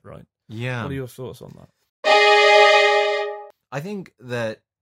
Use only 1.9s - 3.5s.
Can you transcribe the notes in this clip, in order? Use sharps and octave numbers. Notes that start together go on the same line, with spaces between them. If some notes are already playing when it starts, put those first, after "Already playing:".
G#4 D5 D#5